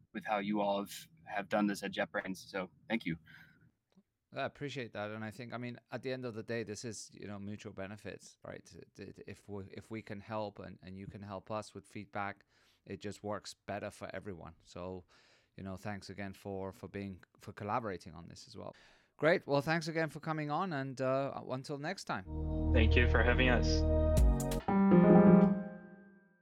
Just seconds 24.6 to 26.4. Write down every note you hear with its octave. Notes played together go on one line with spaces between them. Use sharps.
G3
F3
G#3
F3
G3
F3